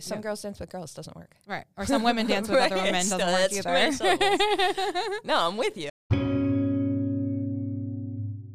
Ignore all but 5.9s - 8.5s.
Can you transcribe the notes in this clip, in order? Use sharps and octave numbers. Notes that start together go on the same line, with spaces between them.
G#2 B2 B3 C#4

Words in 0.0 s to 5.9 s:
Some yeah. girls dance with girls doesn't work. Right. Or some women dance with other Right, women doesn't work either. no, I'm with you.